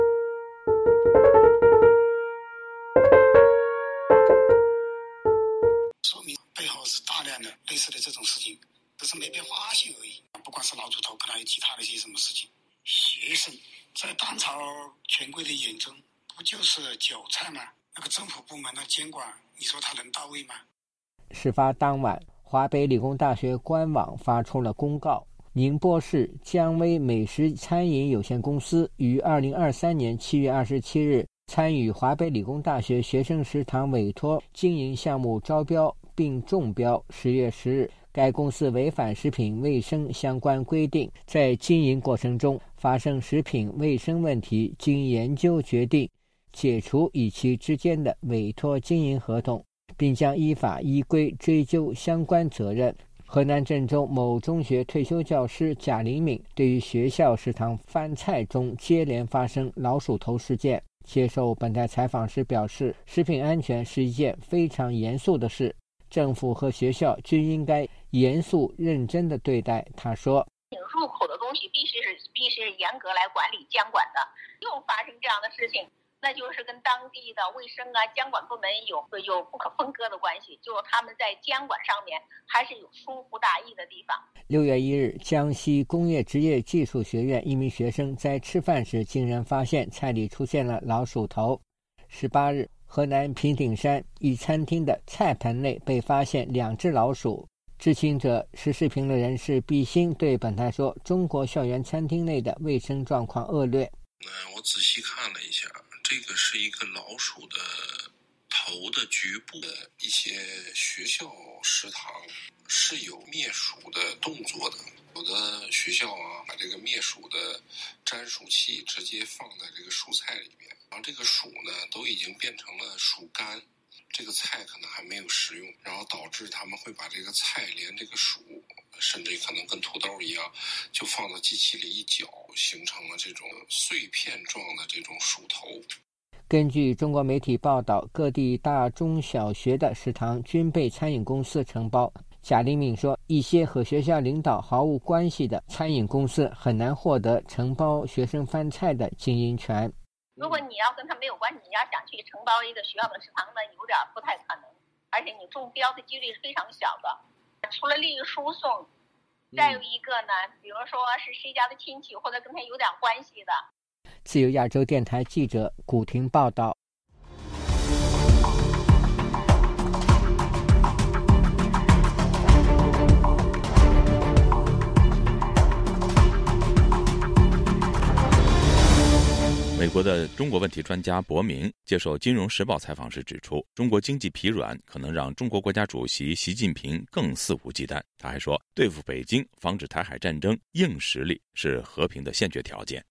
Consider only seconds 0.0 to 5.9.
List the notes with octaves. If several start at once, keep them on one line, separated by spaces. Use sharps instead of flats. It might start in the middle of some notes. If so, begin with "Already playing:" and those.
Already playing: A#4
A4
A#4
A#4
A4 C5
A#4 C#5
A4
A#4
A#4
A4
A#4
C5
C#5
A4 C5
A#4 C#5
A4 C5
A4 C5
A#4
A4
A#4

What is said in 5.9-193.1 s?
说明背后是大量的类似的这种事情，只是没被发现而已。不管是老鼠头，可能还有其他的一些什么事情。学生在当朝权贵的眼中，不就是韭菜吗？那个政府部门的监管，你说他能到位吗？事发当晚，华北理工大学官网发出了公告：宁波市江威美食餐饮有限公司于二零二三年七月二十七日。参与华北理工大学学生食堂委托经营项目招标并中标。十月十日，该公司违反食品卫生相关规定，在经营过程中发生食品卫生问题，经研究决定解除与其之间的委托经营合同，并将依法依规追究相关责任。河南郑州某中学退休教师贾林敏对于学校食堂饭菜中接连发生老鼠头事件。接受本台采访时表示，食品安全是一件非常严肃的事，政府和学校均应该严肃认真的对待。他说：“入口的东西必须是必须是严格来管理监管的，又发生这样的事情。”那就是跟当地的卫生啊监管部门有有不可分割的关系，就他们在监管上面还是有疏忽大意的地方。六月一日，江西工业职业技术学院一名学生在吃饭时竟然发现菜里出现了老鼠头。十八日，河南平顶山一餐厅的菜盆内被发现两只老鼠。知情者、时事评论人士毕兴对本台说：“中国校园餐厅内的卫生状况恶劣。”嗯，我仔细看了一下。这个是一个老鼠的头的局部的一些学校食堂是有灭鼠的动作的，有的学校啊把这个灭鼠的粘鼠器直接放在这个蔬菜里面，然后这个鼠呢都已经变成了鼠干，这个菜可能还没有食用，然后导致他们会把这个菜连这个鼠，甚至可能跟土豆一样，就放到机器里一搅，形成了这种碎片状的这种鼠头。根据中国媒体报道，各地大中小学的食堂均被餐饮公司承包。贾立敏说，一些和学校领导毫无关系的餐饮公司很难获得承包学生饭菜的经营权。如果你要跟他没有关系，你要想去承包一个学校的食堂呢，有点不太可能，而且你中标的几率是非常小的。除了利益输送，再有一个呢，比如说是谁家的亲戚或者跟他有点关系的。自由亚洲电台记者古婷报道。美国的中国问题专家伯明接受《金融时报》采访时指出，中国经济疲软可能让中国国家主席习近平更肆无忌惮。他还说，对付北京、防止台海战争，硬实力是和平的先决条件。